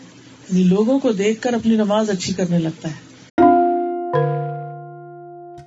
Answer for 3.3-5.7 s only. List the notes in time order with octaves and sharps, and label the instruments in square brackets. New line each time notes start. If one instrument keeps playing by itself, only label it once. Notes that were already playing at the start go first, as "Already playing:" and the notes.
[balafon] C4 D4 [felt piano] F4 F5
[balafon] D3 A#4